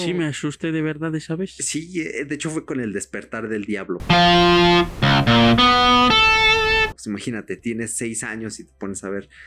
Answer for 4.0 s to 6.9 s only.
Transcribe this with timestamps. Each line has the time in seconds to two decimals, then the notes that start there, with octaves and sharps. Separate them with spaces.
4.10 F3 F4
5.03 C#2
5.27 A#2
5.59 B3
6.10 A4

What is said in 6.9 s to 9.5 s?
Pues imagínate, tienes seis años y te pones a ver